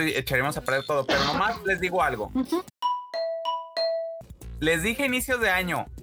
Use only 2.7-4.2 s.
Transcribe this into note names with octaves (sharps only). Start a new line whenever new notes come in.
B5
E5
B5
E5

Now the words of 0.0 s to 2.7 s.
y echaremos a perder todo. Pero nomás les digo algo.